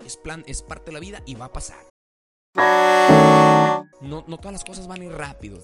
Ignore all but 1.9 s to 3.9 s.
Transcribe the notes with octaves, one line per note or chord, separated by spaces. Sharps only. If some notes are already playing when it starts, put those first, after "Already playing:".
F#3 D4 F#4 B5 G#6 A#6
D#3 A3 C#4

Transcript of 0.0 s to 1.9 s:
Es es parte de la vida y va a pasar.